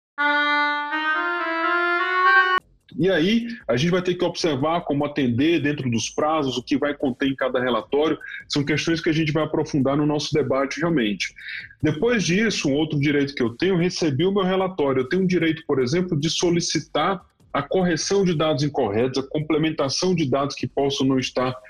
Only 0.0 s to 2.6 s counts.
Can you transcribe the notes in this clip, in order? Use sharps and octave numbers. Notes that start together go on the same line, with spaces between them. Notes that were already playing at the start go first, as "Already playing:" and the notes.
D4
D#4
F4
E4
F4
F#4
G4
F#4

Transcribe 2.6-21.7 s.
E aí, a gente vai ter que observar como atender dentro dos prazos, o que vai conter em cada relatório. São questões que a gente vai aprofundar no nosso debate realmente. Depois disso, um outro direito que eu tenho, recebi o meu relatório. Eu tenho um direito, por exemplo, de solicitar a correção de dados incorretos, a complementação de dados que possam não estar